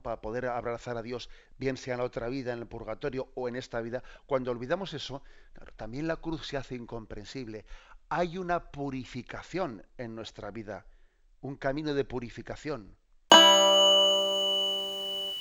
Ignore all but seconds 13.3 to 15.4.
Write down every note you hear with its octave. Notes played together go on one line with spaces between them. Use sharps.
G3 E4 F#7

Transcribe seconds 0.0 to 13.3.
Para poder abrazar a Dios, bien sea en la otra vida, en el purgatorio o en esta vida, cuando olvidamos eso, también la cruz se hace incomprensible hay una purificación en nuestra vida, un camino de purificación